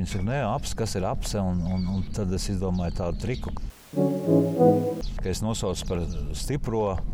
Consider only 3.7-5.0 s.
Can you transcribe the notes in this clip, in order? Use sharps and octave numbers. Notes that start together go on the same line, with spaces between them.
D3 F#3 C#4
G#2 E3 G#3 C#4
G#2 E3 B3